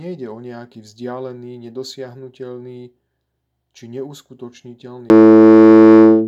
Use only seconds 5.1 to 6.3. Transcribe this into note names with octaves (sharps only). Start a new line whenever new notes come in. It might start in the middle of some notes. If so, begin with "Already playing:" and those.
Already playing: A2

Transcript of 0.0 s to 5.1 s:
nejde o nejaký vzdialený, nedosiahnutelný, či neuskutočniteľný